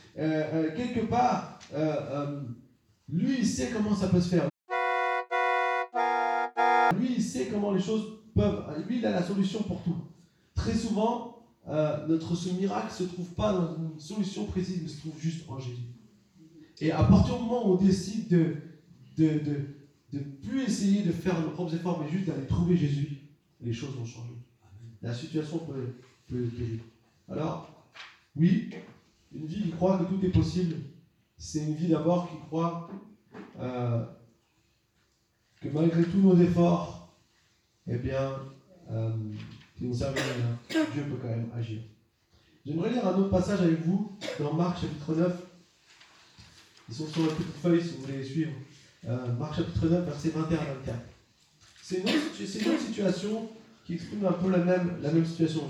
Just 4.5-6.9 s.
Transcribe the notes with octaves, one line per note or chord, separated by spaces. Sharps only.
F#4 B4 F5
F#4 B4 F5
B3 F4 A#4 F5 G#5
B3 F4 A#4 F5 G#5